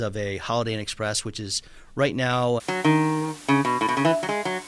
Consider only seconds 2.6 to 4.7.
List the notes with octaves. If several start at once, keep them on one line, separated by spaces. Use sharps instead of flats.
F#3
D#3
C#3
B2
A2
B2
C#3
E3
F#3
G#3
F#3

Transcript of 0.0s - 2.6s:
of a Holiday Inn Express, which is right now